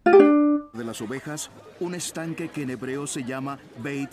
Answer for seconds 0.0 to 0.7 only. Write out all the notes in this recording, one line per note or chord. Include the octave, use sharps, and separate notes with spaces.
F4
G4
D4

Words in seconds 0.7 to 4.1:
de las ovejas, un estanque que en hebreo se llama Beit